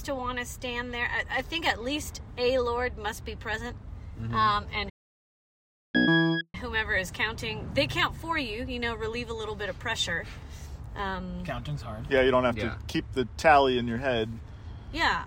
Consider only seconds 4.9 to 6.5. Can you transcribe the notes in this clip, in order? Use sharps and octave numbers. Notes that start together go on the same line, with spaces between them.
B1 G#6
E3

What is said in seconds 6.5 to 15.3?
whomever is counting, they count for you. You know, relieve a little bit of pressure. Um, Counting's hard. Yeah, you don't have Yeah. to keep the tally in your head. yeah,